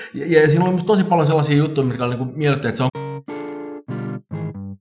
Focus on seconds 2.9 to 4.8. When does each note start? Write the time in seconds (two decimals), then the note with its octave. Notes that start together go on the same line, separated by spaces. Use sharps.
2.95 C#3 A#4
3.28 D4 F4 G#4 A4
3.88 B2 D3 G3 F4
4.31 G#2 D#3 E3 G#4
4.54 G2